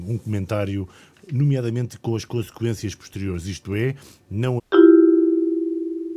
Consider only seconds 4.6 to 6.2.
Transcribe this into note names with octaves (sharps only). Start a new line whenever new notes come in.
E4 F4 G4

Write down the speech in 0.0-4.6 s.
um comentário nomeadamente com as consequências posteriores, isto é, não